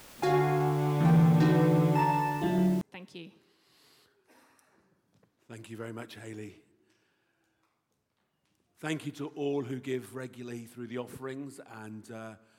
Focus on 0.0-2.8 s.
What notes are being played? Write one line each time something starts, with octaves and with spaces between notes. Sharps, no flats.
D3 F#4 F5 G#5
A#2 E3 A#3 G5
D#4 F#4 B4
A5 A#5 A6 E7
F#3 E4 F4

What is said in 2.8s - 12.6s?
Thank you. Thank you very much, Haley. Thank you to all who give regularly through the offerings, and uh,